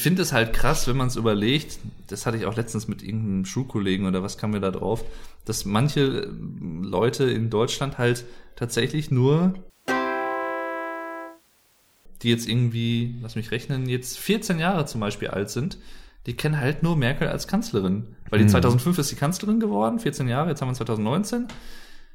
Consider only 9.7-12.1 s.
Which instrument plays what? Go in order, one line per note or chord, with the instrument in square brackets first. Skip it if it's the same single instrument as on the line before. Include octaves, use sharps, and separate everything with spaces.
[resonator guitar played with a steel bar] C4 G4 C5 [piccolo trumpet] E4